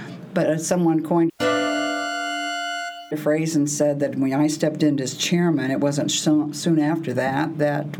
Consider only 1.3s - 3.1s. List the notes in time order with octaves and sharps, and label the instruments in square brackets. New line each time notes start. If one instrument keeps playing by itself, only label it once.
[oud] D4 B4 E5 [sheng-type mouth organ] F5 F#6